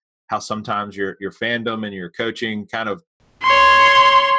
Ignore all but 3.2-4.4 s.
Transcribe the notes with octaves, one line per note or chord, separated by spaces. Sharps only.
C#5 C6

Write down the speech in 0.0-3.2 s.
how sometimes your your fandom and your coaching kind of